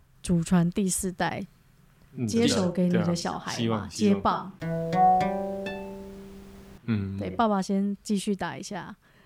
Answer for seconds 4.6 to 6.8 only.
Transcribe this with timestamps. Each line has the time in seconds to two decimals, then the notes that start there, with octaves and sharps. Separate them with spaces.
4.62 E3
4.93 F#3
5.20 G3
5.66 A5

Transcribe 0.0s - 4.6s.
祖传第四代，接手给你的小孩嘛，接棒。